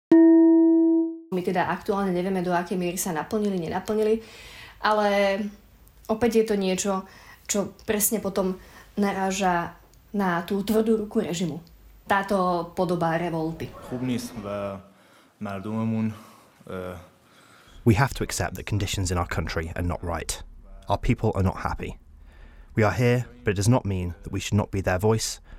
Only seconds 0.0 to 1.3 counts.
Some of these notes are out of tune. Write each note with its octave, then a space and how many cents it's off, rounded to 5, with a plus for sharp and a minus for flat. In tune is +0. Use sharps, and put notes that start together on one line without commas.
E4 -5